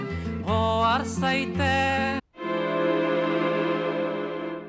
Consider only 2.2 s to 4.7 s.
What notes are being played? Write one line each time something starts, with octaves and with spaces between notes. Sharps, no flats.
E3 G#3 D4 E4 F4 C5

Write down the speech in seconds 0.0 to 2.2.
goar zaite